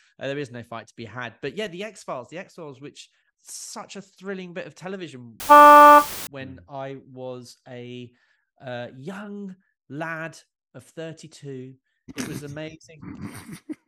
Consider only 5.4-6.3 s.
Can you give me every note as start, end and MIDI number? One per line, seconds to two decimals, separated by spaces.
5.50 5.98 62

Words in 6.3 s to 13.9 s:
when Mm. I was a uh, young lad of 32. It was amazing.